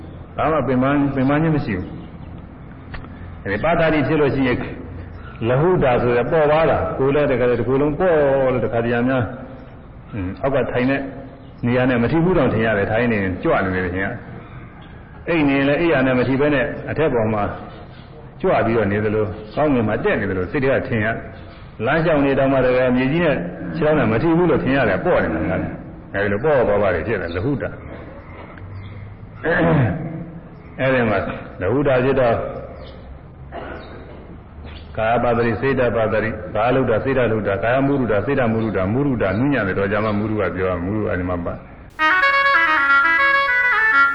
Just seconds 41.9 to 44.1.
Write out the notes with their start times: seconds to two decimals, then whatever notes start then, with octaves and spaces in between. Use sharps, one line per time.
41.99 D#4
42.10 F#4
42.22 C#5
42.32 C#5
42.44 C#5
42.55 E4
42.67 D#4
42.77 C#4
42.89 C#4
43.04 E4
43.19 C#5
43.33 C#5
43.48 B4
43.63 B4
43.73 G#4
43.78 A4
43.92 C#4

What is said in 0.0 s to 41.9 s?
ဘာမှပင်ပန်းပင်ပန်းခြင်းမရှိဘူးအဲဒီပါတာတိဖြစ်လို့ရှိရင်လဟုတာဆိုရပေါ်သွားတာကိုယ်လည်းတကယ်တကူလုံးပေါ်လို့တခါတည်းများอืมအောက်ကထိုင်တဲ့နေရာနဲ့မထီဘူးတောင်ထင်ရတယ်ထိုင်နေကြွနေတယ်ခင်ဗျအိမ်နေလည်းအိယာနဲ့မထီဘဲနဲ့အထက်ပေါ်မှာကြွပြီးတော့နေသလိုကောင်းငင်မှာတက်နေသလိုစိတ်တွေကထင်ရလမ်းလျှောက်နေတော့မှတကယ်မြေကြီးနဲ့ခြေထောက်နဲ့မထီဘူးလို့ထင်ရတယ်ပေါ့နေတယ်အဲဒီလိုပေါ့ပေါ်ပါတယ်ဖြစ်တယ်လဟုတာအဲဒီမှာလဟုတာဖြစ်တော့ကာယပါတိစေတပါတိကာလုဒ္ဒစေတလုဒ္ဒကာယမုရုဒ္ဒစေတမုရုဒ္ဒမုရုဒ္ဒနုညံတယ်တော့ဂျာမမုရုကပြောမုရုအဲဒီမှာပါ